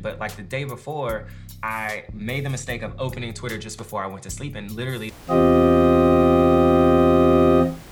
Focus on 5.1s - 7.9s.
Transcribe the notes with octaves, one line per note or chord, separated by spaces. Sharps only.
E2 C3 C4 F4 G4 D#5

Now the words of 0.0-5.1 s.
But like the day before, I made the mistake of opening Twitter just before I went to sleep, and literally